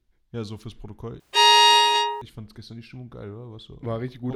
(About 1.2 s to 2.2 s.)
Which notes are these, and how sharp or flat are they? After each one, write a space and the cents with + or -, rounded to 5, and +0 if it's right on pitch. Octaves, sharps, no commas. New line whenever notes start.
G#4 +10 A#5 +15